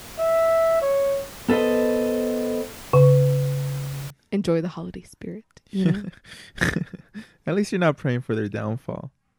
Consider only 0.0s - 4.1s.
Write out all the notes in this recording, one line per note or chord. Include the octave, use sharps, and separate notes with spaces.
E5
C#5
B3 A4 B4 C5 D#5
C#3